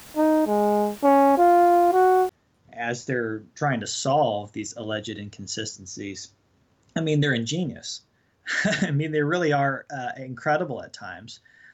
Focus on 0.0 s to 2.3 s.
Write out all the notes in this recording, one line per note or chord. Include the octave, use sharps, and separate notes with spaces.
D#4
G#3
C#4
F4
F#4